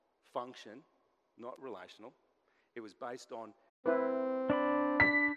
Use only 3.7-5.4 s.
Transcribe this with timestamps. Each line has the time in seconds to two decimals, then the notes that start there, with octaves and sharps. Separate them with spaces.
3.86 C4 E4 B4
4.50 D4 D5 B5
5.00 B6